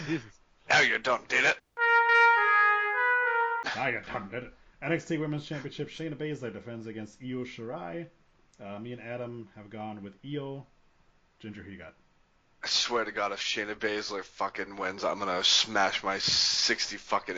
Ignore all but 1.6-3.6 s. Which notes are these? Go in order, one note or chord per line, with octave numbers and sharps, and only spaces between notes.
A#4
A#4
G#4
B4
A#4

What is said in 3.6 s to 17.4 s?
now you done did it. NXT Women's Championship. Shayna Baszler defends against Io Shirai. Uh, me and Adam have gone with Io. Ginger, who you got? I swear to God, if Shayna Baszler fucking wins, I'm gonna smash my 60 fucking